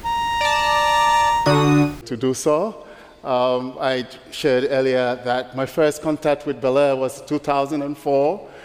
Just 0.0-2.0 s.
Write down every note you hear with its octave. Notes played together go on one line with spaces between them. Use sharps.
A#5
D5 A5
D3 F#4 D#6